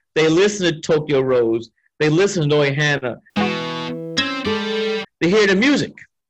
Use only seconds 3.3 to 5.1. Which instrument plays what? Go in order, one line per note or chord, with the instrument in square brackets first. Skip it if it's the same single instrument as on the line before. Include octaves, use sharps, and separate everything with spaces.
[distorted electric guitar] B2 [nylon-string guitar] E3 [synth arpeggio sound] G#3 F#4
[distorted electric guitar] C4 [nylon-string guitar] C#4 [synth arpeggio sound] E6 G#6 A#6
[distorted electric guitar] G3 D5 [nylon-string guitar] G#3 A4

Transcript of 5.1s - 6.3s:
they hear the music.